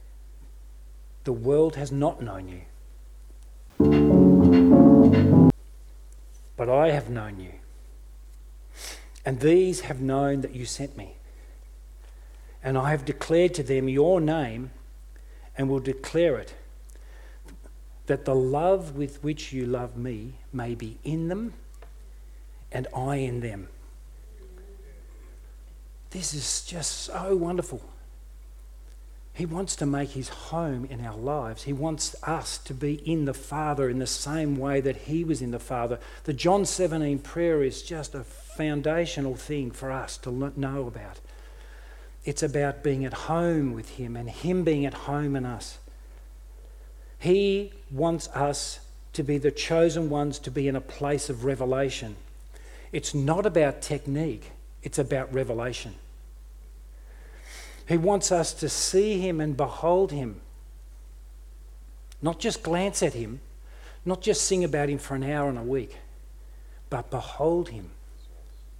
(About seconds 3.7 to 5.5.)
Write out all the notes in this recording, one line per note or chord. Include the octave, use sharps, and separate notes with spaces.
D2
C#3 F#3
F2
D3 F3 A3 C#4
G1
C3 E3